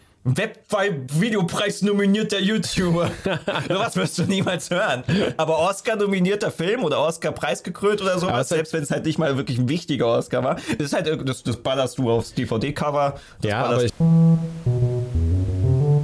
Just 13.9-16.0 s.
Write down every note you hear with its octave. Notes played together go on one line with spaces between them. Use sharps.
E3
B2
B2
E2
F#2
F#2
C3
D3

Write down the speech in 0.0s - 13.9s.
Web-Videopreis nominierter YouTuber. Sowas wirst du niemals hören. Aber Oscar-nominierter Film oder Oscar-preisgekrönt oder sowas, selbst wenn es halt nicht mal wirklich ein wichtiger Oscar war, das ist halt, das, das ballerst du aufs DVD-Cover, das ja, ballerst